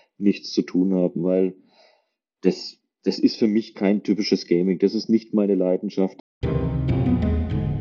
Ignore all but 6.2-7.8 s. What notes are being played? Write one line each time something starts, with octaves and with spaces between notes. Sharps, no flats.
C#2 C3 D#3 E3
A1 F2 A2 C3
E2 B3
D#2 G#3
E1 G#2 D3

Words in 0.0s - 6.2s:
nichts zu tun haben, weil das, das ist für mich kein typisches Gaming. Das ist nicht meine Leidenschaft.